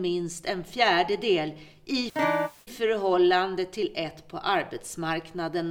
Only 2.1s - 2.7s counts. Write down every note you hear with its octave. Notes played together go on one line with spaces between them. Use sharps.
E3 D4 D#4